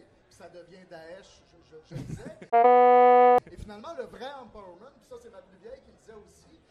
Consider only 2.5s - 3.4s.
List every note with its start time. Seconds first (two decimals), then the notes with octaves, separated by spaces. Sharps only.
2.53 A#3
2.64 B3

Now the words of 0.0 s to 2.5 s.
puis ça devient Daesh, je, je- je disais.